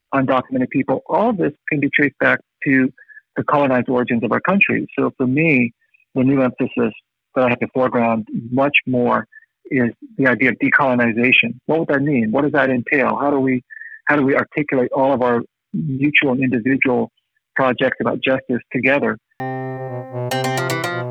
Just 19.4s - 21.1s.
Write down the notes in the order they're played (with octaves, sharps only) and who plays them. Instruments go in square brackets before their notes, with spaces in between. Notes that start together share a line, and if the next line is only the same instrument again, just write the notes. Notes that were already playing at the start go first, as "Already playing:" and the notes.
Already playing: [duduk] C3 [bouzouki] C4
[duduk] C3
B2
B2
[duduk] C3 [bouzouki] C4
[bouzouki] C4
F3
E3
[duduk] B2 [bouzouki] F3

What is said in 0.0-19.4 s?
undocumented people. All this can be traced back to the colonized origins of our country. So for me, the new emphasis that I have to foreground much more is the idea of decolonization. What would that mean? What does that entail? How do we how do we articulate all of our mutual and individual projects about justice together